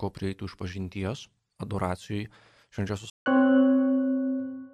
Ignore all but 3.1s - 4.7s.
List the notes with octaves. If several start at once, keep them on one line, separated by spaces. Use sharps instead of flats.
C4 C#5 F#6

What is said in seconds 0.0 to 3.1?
ko prieitų iš pažinties, adoracijai, švenčiausių